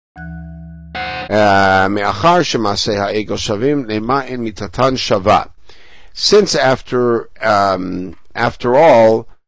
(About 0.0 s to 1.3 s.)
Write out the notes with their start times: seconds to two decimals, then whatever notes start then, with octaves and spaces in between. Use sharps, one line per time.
0.16 D2 E3 F#6
0.95 C5 F#5